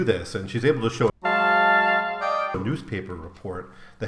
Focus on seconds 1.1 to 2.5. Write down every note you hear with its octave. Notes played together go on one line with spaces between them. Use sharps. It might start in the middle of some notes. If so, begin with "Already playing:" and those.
F#3 G#3 F5 A5
D5 D#5 G5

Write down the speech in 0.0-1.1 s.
this?" And she's able to show